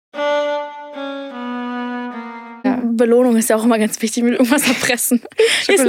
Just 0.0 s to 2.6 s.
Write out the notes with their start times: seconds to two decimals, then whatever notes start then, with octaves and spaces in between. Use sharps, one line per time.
0.15 D4
0.94 C#4
1.34 B3
2.13 A#3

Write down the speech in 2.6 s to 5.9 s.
Ja. Und Belohnung ist ja auch immer ganz wichtig mit irgendwas erpressen. Hier ist ein.